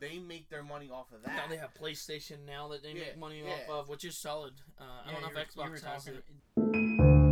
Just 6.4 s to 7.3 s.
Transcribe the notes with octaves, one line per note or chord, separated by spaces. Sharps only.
A3
D#7
D2